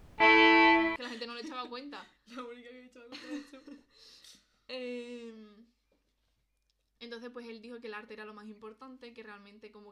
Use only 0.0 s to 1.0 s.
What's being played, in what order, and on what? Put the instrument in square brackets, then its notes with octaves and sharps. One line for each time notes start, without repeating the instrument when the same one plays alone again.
[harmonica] A3 A4 [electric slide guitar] E4